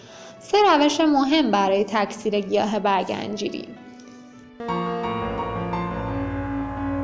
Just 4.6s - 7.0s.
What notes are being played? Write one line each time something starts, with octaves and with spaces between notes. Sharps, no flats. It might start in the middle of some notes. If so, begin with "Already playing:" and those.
Already playing: A#3
F3 A#5 C#6
A#3
A2 A#5 C#6
A1
A1 A#5 C#6
F3
F3 A5 C6
A1
F#2
C#4
F#2
F#2
C#4